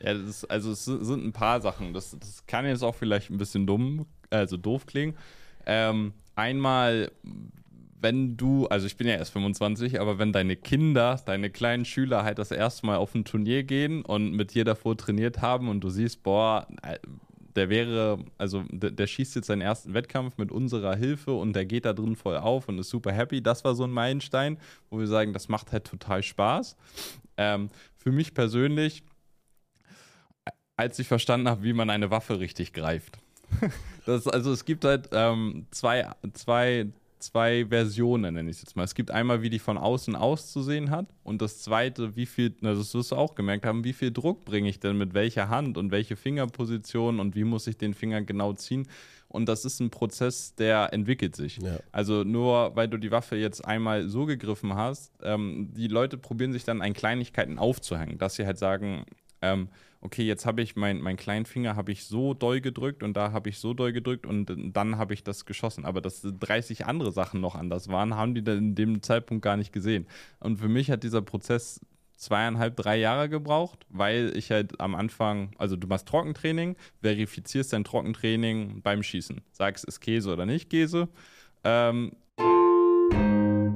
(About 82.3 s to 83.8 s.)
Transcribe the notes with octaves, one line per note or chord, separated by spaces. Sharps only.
F4 A4 A5
G#2 D#4 G4 C5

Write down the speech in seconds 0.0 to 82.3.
Ja, ist, also es sind ein paar Sachen. Das, das kann jetzt auch vielleicht ein bisschen dumm, also doof klingen. Einmal wenn du, also ich bin ja erst 25, aber wenn deine Kinder, deine kleinen Schüler halt das erste Mal auf ein Turnier gehen und mit dir davor trainiert haben und du siehst, boah, äh, der wäre, also der, der, schießt jetzt seinen ersten Wettkampf mit unserer Hilfe und der geht da drin voll auf und ist super happy. Das war so ein Meilenstein, wo wir sagen, das macht halt total Spaß. Ähm, für mich persönlich, als ich verstanden habe, wie man eine Waffe richtig greift. das, also es gibt halt ähm, zwei, zwei zwei Versionen, nenne ich es jetzt mal. Es gibt einmal, wie die von außen auszusehen hat und das zweite, wie viel, na, das wirst du auch gemerkt haben, wie viel Druck bringe ich denn mit welcher Hand und welche Fingerposition und wie muss ich den Finger genau ziehen. Und das ist ein Prozess, der entwickelt sich. Ja. Also nur weil du die Waffe jetzt einmal so gegriffen hast, ähm, die Leute probieren sich dann an Kleinigkeiten aufzuhängen, dass sie halt sagen, ähm, okay, jetzt habe ich mein, meinen kleinen Finger habe ich so doll gedrückt und da habe ich so doll gedrückt und dann habe ich das geschossen. Aber dass 30 andere Sachen noch anders waren, haben die dann in dem Zeitpunkt gar nicht gesehen. Und für mich hat dieser Prozess zweieinhalb, drei Jahre gebraucht, weil ich halt am Anfang, also du machst Trockentraining, verifizierst dein Trockentraining beim Schießen. Sagst, ist Käse oder nicht Käse. Ähm,